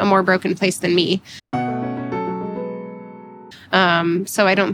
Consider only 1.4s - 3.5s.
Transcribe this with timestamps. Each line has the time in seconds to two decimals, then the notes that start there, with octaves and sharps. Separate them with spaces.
1.53 B2 F#5
1.68 A3
1.82 C#4
1.97 C#4
2.12 F#3 A4
2.27 F#3
2.41 G#3
2.55 B3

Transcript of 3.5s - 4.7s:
Um, so I don't